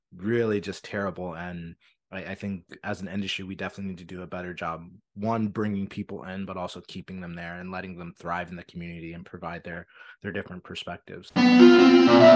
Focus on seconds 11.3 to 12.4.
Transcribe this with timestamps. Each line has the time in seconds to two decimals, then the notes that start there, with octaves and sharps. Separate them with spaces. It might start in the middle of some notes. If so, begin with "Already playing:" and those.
11.37 B3
11.60 F4
11.79 C4
12.07 A#2
12.21 B3 E5